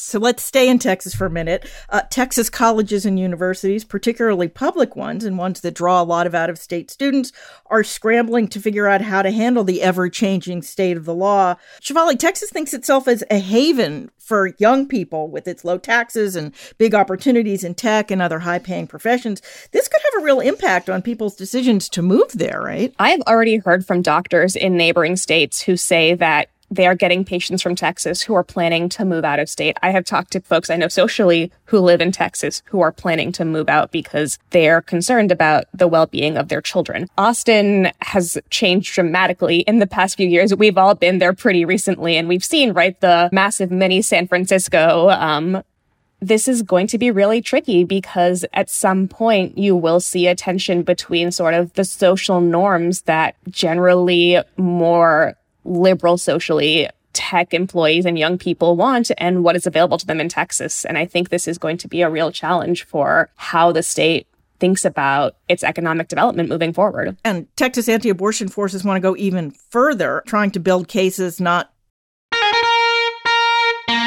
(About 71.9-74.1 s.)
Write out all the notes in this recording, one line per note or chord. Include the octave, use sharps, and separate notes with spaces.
A#4
G#4
A#4
A#4
A#4
A#3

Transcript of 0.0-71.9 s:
So let's stay in Texas for a minute. Uh, Texas colleges and universities, particularly public ones and ones that draw a lot of out of state students, are scrambling to figure out how to handle the ever changing state of the law. Shefali, Texas thinks itself as a haven for young people with its low taxes and big opportunities in tech and other high paying professions. This could have a real impact on people's decisions to move there, right? I have already heard from doctors in neighboring states who say that they are getting patients from Texas who are planning to move out of state. I have talked to folks I know socially who live in Texas who are planning to move out because they're concerned about the well-being of their children. Austin has changed dramatically in the past few years. We've all been there pretty recently and we've seen, right, the massive mini San Francisco, um, this is going to be really tricky because at some point you will see a tension between sort of the social norms that generally more liberal socially tech employees and young people want and what is available to them in Texas. And I think this is going to be a real challenge for how the state thinks about its economic development moving forward. And Texas anti abortion forces want to go even further, trying to build cases not